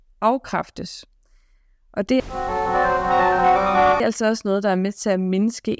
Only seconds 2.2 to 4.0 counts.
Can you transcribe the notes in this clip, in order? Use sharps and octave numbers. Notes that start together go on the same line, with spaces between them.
C4 F#4
F#3 A4
C4 F#4
D5
F#3 C5
C4 F#4
A#5
F#3 A5
G5
C4 F#4
F#5
G3 D6
D#6
D4 F#4 D6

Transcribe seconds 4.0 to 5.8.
er altså også noget, der er med til at mindske